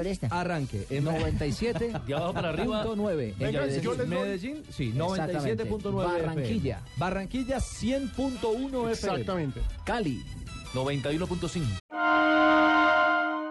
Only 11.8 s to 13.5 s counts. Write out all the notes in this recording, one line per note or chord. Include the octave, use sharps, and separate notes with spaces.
D#4 F5 F#5 C6